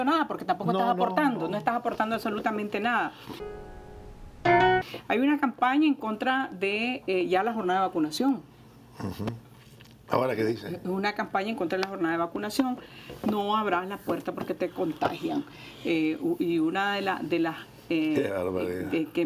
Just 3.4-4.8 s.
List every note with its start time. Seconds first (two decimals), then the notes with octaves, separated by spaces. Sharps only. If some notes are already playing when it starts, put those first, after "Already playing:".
Already playing: G#2 F#3 G#4
4.45 B2 F#3 F4
4.60 F#4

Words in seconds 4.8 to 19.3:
Hay una campaña en contra de eh, ya la jornada de vacunación. Ahora, ¿qué dice? Una campaña en contra de la jornada de vacunación. No abras la puerta porque te contagian. Eh, y una de, la- de las que